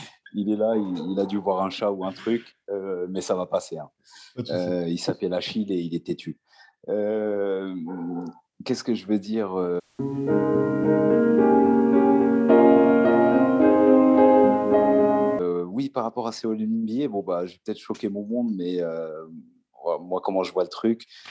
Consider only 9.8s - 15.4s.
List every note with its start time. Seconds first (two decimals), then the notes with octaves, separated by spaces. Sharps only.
9.99 C#3
10.27 G#3 D#4 A#4
10.54 C#3
10.82 G#3 D#4 A#4
11.10 A#3
11.38 C#4 G4
11.65 A#3
11.93 C#4 G4
12.21 A#3
12.49 C#4 F4 A#4 D#5
12.76 A#3
13.04 C#4 F4 A#4 D#5
13.32 C4
13.60 D#4 G#4 C5
13.87 C4
14.15 D#4 G#4 C5
14.43 G#3
14.71 C#4 G#4 D#5
14.98 G#3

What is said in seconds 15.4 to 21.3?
Oui, par rapport à ces All-NBA, bon, bah, je vais peut-être choquer mon monde, mais moi, comment je vois le truc